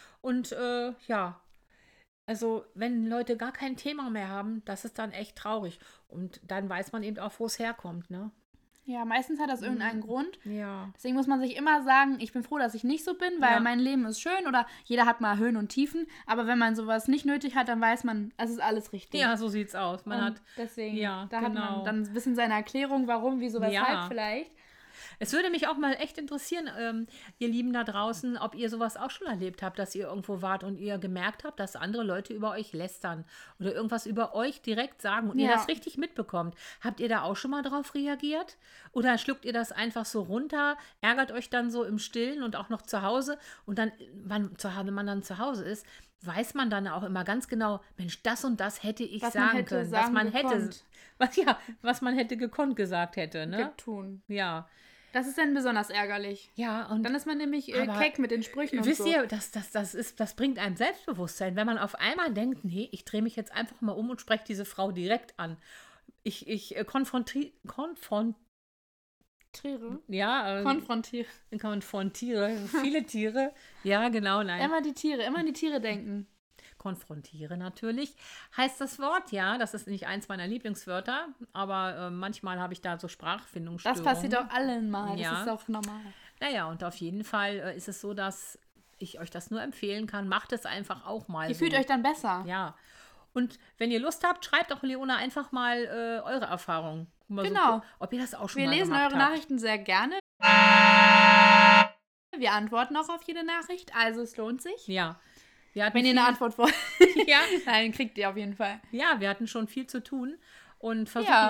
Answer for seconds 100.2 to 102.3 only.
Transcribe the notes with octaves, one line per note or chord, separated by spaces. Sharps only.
F#3 G#3 A5 A#5 F6